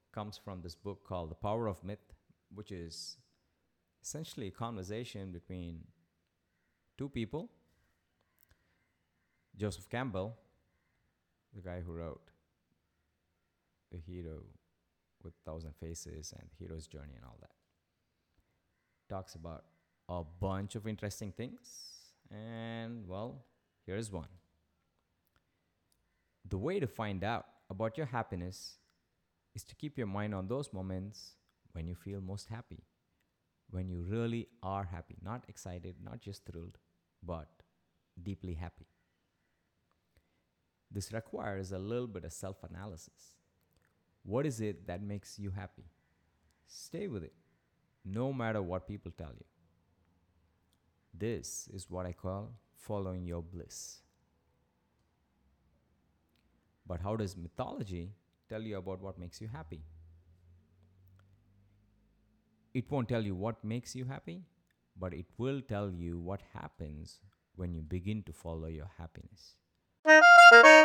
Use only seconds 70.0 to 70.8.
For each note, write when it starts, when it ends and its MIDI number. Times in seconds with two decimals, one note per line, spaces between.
70.07 70.19 63
70.21 70.34 77
70.37 70.48 77
70.37 70.48 89
70.51 70.60 58
70.51 70.60 77
70.63 70.81 63
70.63 70.81 73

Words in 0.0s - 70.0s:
comes from this book called The Power of Myth, which is essentially a conversation between two people Joseph Campbell, the guy who wrote The Hero with Thousand Faces and Hero's Journey and all that, talks about a bunch of interesting things. And, well, here's one. The way to find out about your happiness is to keep your mind on those moments when you feel most happy, when you really are happy, not excited, not just thrilled, but deeply happy. This requires a little bit of self analysis. What is it that makes you happy? Stay with it, no matter what people tell you. This is what I call following your bliss. But how does mythology tell you about what makes you happy? It won't tell you what makes you happy, but it will tell you what happens when you begin to follow your happiness,